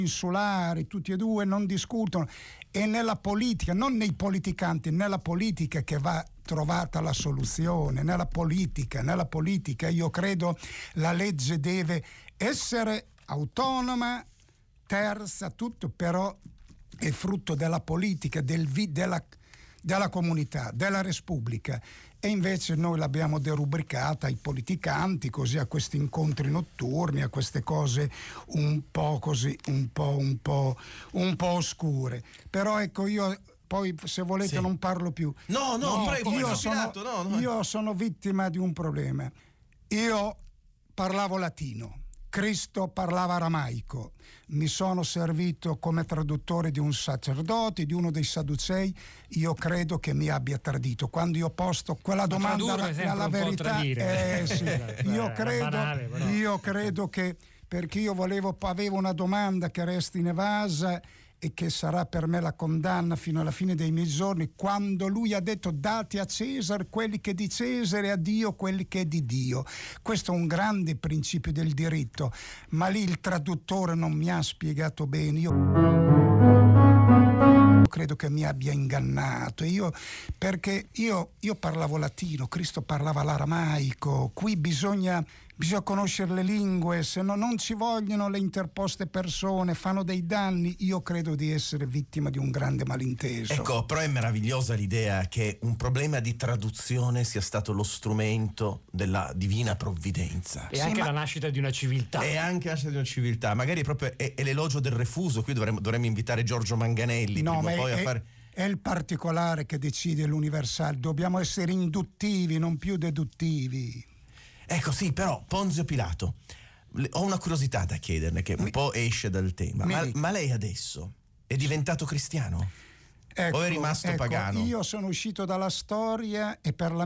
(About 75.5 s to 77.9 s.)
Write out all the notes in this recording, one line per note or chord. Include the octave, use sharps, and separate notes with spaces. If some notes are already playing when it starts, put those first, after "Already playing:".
Already playing: F#2 C#3
E3
G#2 D3
B3
C#4
B3
G#2 C#4